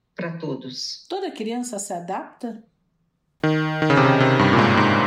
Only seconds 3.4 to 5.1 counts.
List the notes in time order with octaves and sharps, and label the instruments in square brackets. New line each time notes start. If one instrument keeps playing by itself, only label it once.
[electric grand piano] D#3
D#3
C#3
C3
C#3
C3
G2
A#2
G#2
G#2